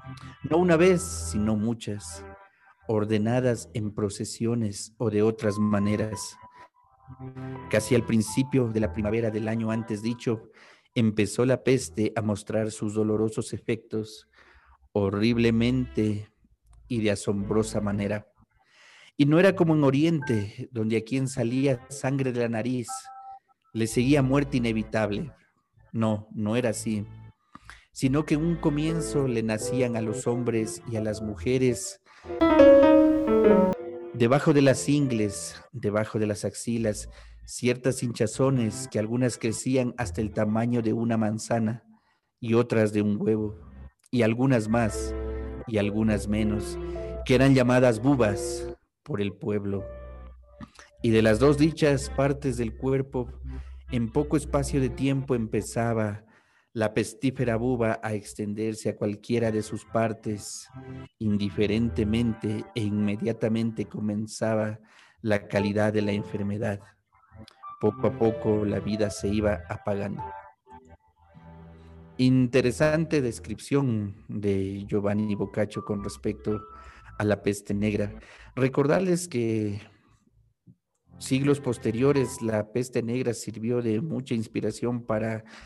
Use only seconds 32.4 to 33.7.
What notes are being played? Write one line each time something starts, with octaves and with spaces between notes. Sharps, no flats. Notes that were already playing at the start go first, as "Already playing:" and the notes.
E4
D#4
C#4
D#4
A3
G#3
F#3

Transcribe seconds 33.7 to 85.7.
debajo de las ingles, debajo de las axilas, ciertas hinchazones que algunas crecían hasta el tamaño de una manzana y otras de un huevo, y algunas más y algunas menos, que eran llamadas bubas por el pueblo. Y de las dos dichas partes del cuerpo, en poco espacio de tiempo empezaba la pestífera buba a extenderse a cualquiera de sus partes, indiferentemente e inmediatamente comenzaba la calidad de la enfermedad poco a poco la vida se iba apagando. Interesante descripción de Giovanni Boccaccio con respecto a la peste negra. Recordarles que siglos posteriores la peste negra sirvió de mucha inspiración para